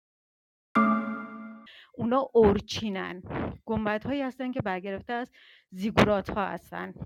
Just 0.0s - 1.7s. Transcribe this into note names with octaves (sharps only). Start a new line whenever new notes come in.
A3 C#4 D6 D#6 F6 C7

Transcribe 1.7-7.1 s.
اونا اورچینن. گنبت هایی هستن که برگرفته از زیگورات ها هستن.